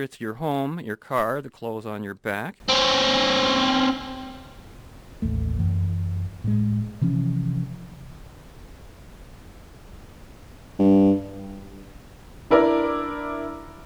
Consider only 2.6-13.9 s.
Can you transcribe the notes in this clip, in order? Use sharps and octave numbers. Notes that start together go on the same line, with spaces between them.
C4 C#4
A1 D#2 A3
F#2 E3
A2 G#3
C3 E3 F3 C#4
G2
D4 E4 A#4 D5